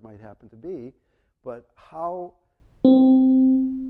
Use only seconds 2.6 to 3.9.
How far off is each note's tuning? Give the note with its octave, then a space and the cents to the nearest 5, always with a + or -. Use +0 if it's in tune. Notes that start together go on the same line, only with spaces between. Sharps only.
C4 -5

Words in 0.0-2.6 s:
it might happen to be, but how